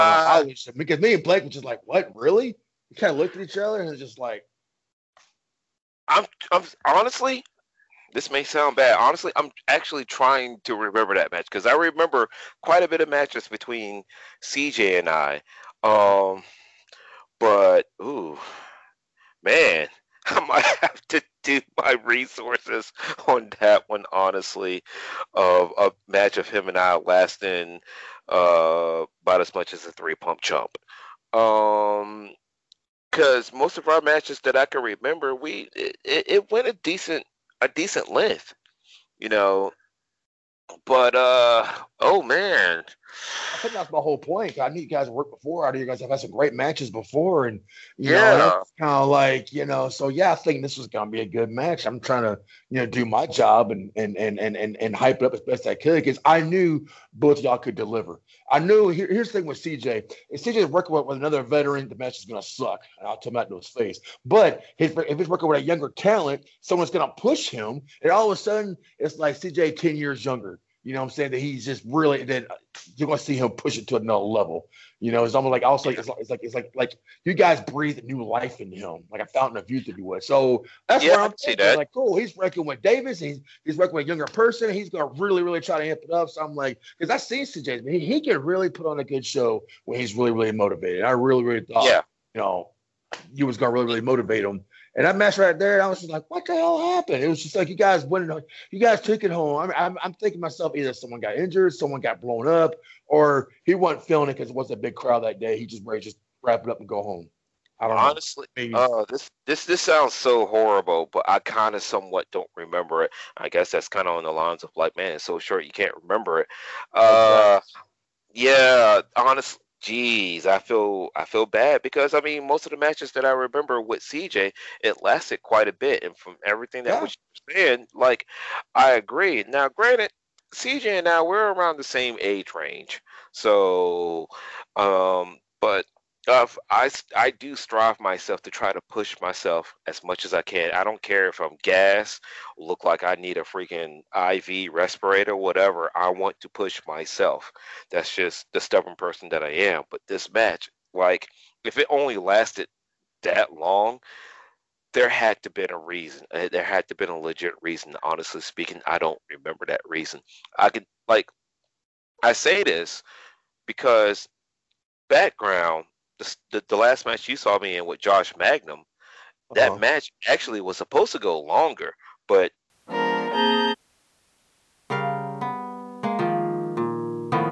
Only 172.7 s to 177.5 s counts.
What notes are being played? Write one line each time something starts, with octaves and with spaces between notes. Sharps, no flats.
F3 G#3 B3 D4 A#4
A#3 C4 G#4 A5 A#5 G6
C#3 G3 A#4 F5
B3
G#3 A#3
D#3 F3
A#2
A2 D#3 F3 B3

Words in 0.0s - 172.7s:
I ah. was, because me and Blake were just like, what, really? We kind of looked at each other and just like, I'm, I'm honestly, this may sound bad. Honestly, I'm actually trying to remember that match because I remember quite a bit of matches between CJ and I. Um, but ooh, man, I might have to do my resources on that one. Honestly, of a match of him and I lasting uh, about as much as a three pump chump. Um, because most of our matches that I can remember, we it, it went a decent a decent length, you know. But uh, oh man, I think that's my whole point. I knew you guys worked before. I knew you guys have had some great matches before, and you Yeah. know, it's kind of like you know. So yeah, I think this was gonna be a good match. I'm trying to you know do my job and and and and and, and hype it up as best I could because I knew both of y'all could deliver. I knew. Here, here's the thing with CJ. If CJ is working with, with another veteran, the match is gonna suck, and I'll tell him that to his face. But his, if he's working with a younger talent, someone's gonna push him, and all of a sudden it's like CJ ten years younger. You know what I'm saying? That he's just really that you're gonna see him push it to another level. You know, it's almost like also it's like it's like it's like like you guys breathe new life into him, like a fountain of youth, if you would. So that's Yeah, where I'm thinking, that. like, cool. He's working with Davis. He's he's working with a younger person. He's gonna really really try to amp it up. So I'm like, because I seen CJ, man, he, he can really put on a good show when he's really really motivated. I really really thought, Yeah. you know, you was gonna really really motivate him. And that match right there, I was just like, what the hell happened? It was just like you guys winning. You guys took it home. I'm, I'm, I'm thinking myself, either someone got injured, someone got blown up, or he wasn't feeling it because it wasn't a big crowd that day. He just ready just wrap it up and go home. I don't honestly, know. uh, this this this sounds so horrible, but I kind of somewhat don't remember it. I guess that's kind of on the lines of like, man, it's so short you can't remember it. Uh, yeah, honestly, geez, I feel I feel bad because I mean, most of the matches that I remember with CJ, it lasted quite a bit, and from everything that Yeah. was saying, like, I agree. Now, granted, CJ and I we're around the same age range, so, um, but uh, I I do strive myself to try to push myself as much as I can. I don't care if I'm gas, look like I need a freaking IV respirator, whatever. I want to push myself. That's just the stubborn person that I am. But this match, like, if it only lasted that long, there had to been a reason. Uh, There had to been a legit reason. Honestly speaking, I don't remember that reason. I could like, I say this because background. The, the, the last match you saw me in with Josh Magnum, that Uh-huh. match actually was supposed to go longer, but